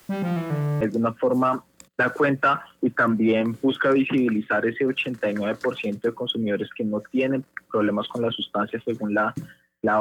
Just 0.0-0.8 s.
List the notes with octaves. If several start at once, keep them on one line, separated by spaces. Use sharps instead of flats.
G3
F3
E3
D3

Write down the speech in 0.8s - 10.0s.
alguna forma da cuenta y también busca visibilizar ese 89% de consumidores que no tienen problemas con las sustancias según la, la